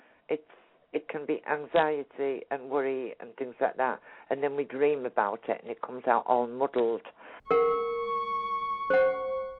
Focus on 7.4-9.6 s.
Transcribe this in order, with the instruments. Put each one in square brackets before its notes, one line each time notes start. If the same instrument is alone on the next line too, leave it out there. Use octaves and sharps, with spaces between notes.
[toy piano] A#4 F#5 [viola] C#6
[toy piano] C5 F#5